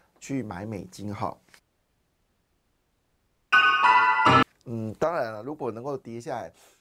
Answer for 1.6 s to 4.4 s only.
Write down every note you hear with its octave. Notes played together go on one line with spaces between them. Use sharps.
C#6 D#6 F#6 D#7 F7
A5 B5 F6 B6
F#2 C3 D6 E6 F7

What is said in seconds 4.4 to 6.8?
嗯，当然了，如果能够跌下来，